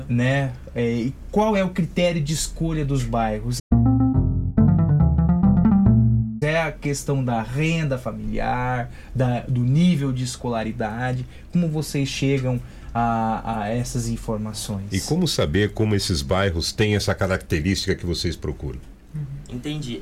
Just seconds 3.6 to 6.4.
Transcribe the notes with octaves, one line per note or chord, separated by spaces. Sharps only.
C2 A#2 A#3
C4
C4
G1 F2 C3
A1 G2 D3 A3
F3
E3
D3
D2 C3 E3
E3
F3
E1 E2 C3 G3
F3
A3
G3
C2 A#2 A3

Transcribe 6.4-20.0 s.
É a questão da renda familiar, da, do nível de escolaridade? Como vocês chegam a, a essas informações? E como saber como esses bairros têm essa característica que vocês procuram? Entendi.